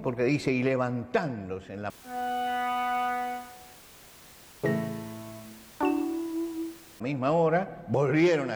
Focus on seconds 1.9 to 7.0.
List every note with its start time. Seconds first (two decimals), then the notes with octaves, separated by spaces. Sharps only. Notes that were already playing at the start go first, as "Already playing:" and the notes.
2.06 B3 F#5
4.64 A2 C#3 E3 A3 E4 A#6
5.81 D4 E4 F#4 F#5 E7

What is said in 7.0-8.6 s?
misma hora, volvieron a